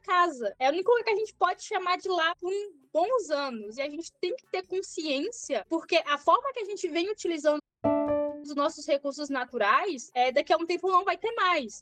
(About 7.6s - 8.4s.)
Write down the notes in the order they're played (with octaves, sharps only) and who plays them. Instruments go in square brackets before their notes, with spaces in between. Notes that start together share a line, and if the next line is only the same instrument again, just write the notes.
[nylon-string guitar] D4 [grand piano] E5
[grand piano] D5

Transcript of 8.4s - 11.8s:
os nossos recursos naturais, é, daqui a um tempo não vai ter mais.